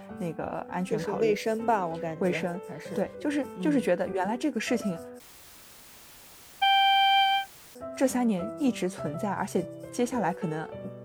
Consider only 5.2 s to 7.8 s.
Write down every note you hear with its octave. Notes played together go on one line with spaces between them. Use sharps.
G5